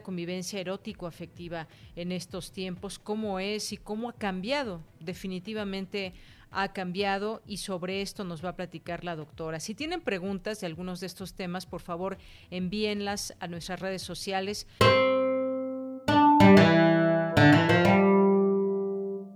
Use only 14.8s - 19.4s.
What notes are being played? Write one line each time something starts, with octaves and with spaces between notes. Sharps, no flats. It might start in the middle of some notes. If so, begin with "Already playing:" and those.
C4
D4
G3
E3
D3
E3
F3
G3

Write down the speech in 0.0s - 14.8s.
convivencia erótico-afectiva en estos tiempos, cómo es y cómo ha cambiado. Definitivamente ha cambiado y sobre esto nos va a platicar la doctora. Si tienen preguntas de algunos de estos temas, por favor envíenlas a nuestras redes sociales.